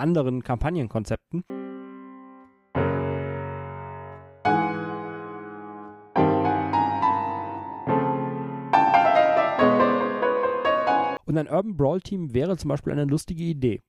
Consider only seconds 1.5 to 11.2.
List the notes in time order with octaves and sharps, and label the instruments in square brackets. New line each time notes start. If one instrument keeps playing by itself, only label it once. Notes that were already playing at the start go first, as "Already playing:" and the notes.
Already playing: [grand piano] G3 C4
F#2 C#3 F#3 A#3
[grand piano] G#2 E3 G#3 [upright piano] F#5 G#5
[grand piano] G2 D#3 G3 C4 [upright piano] G5 A5
[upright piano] F#5 G#5
G#5 A#5
A5 B5
[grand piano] C#3 F3 A3 C4
[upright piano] G5 A5
F5 G5
E5
D#5 F5
D5 E5
[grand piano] B2 G#3 B3 [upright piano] C#5 D#5
[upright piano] C5 D5
C5
B4 C#5
C5
C#5 D#5
F#5 G#5